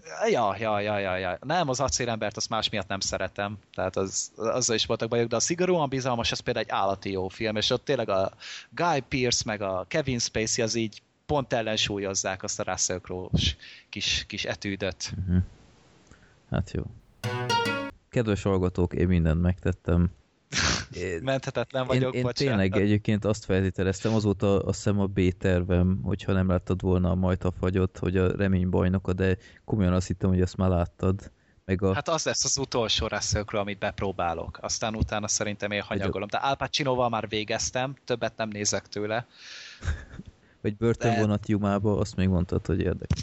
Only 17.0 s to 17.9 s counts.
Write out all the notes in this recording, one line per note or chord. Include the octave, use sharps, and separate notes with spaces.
B2
A#4
C#4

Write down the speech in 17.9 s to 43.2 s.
Kedves hallgatók, én mindent megtettem. Én, Menthetetlen én, vagyok, én bocsánat. tényleg egyébként azt feltételeztem, azóta azt hiszem a B-tervem, hogyha nem láttad volna a Majta fagyot, hogy a reménybajnoka, de komolyan azt hittem, hogy ezt már láttad. Meg a, Hát az lesz az utolsó Crowe, amit bepróbálok. Aztán utána szerintem én hanyagolom. De Al Pacinoval már végeztem, többet nem nézek tőle. Vagy börtönvonat Jumába, azt még mondtad, hogy érdekes.